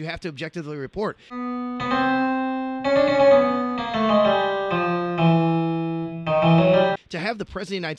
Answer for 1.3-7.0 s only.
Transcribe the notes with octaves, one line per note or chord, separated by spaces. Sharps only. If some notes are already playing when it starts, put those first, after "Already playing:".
Already playing: B3
B3
C4
C#4
D4
C#4
C#4
B3
A#3
A3
G#3
G3
F3
E3
D#3
E3
F#3
G3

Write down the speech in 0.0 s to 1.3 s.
you have to objectively report.